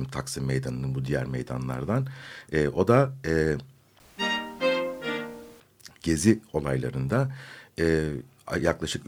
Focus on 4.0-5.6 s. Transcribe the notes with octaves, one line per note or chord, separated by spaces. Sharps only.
G3 A#3 D#4 A#5
F3 C4 D#4 C5
D#3 A#3 D4 A#4